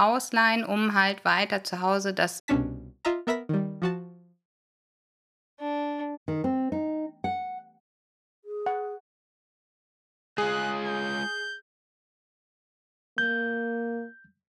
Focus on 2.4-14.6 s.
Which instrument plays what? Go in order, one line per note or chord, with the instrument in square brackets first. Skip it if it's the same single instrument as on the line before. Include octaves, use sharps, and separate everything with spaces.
[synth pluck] C2 B2 C#4 D4 A5 B6
F4 D#5 E5 A#5
B3 A#4 E5 B5 A#6 B6
D#3 G3
F3 F#4 A5
[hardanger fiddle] D4
[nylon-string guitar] D#3
C4
D#4
F#5
[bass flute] G#4
[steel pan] F#5
[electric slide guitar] G#3 F4 [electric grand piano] G#4 [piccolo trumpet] F#6
[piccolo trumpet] G6
[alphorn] A#3 [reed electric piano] G6